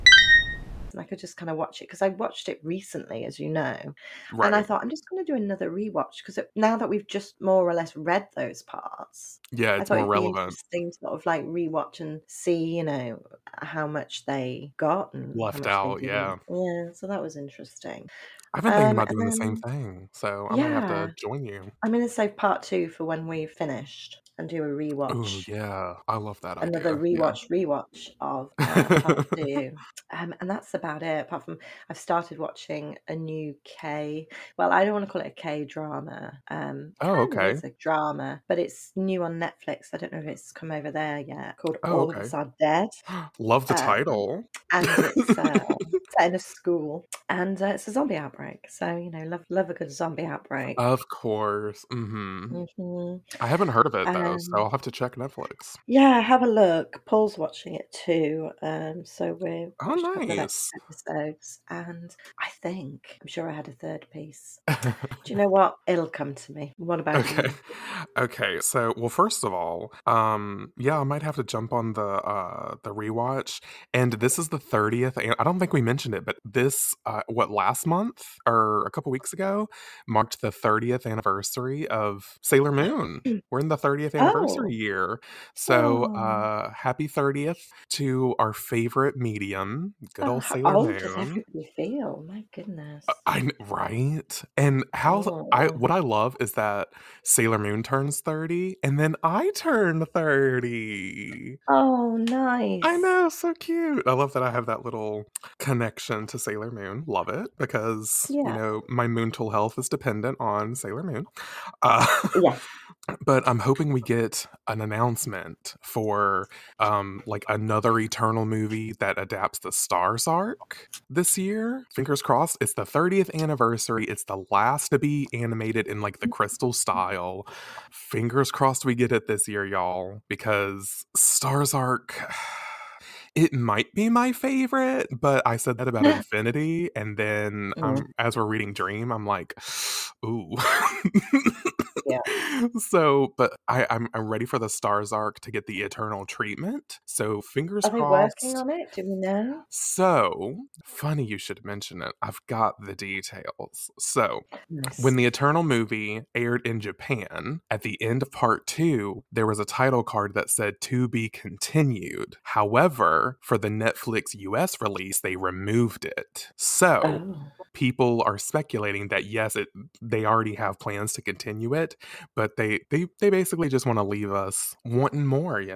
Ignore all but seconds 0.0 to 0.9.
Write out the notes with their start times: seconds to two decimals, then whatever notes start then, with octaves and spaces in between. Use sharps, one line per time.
0.06 B6
0.12 G6
0.18 A#6